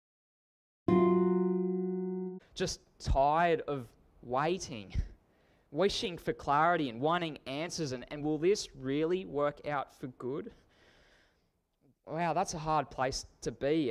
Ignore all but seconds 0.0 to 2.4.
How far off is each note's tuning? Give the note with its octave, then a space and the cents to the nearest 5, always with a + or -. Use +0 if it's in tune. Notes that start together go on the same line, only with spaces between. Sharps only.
F#3 +0 F4 +0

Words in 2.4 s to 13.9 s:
just tired of waiting, wishing for clarity and wanting answers. And, and will this really work out for good? Wow, that's a hard place to be.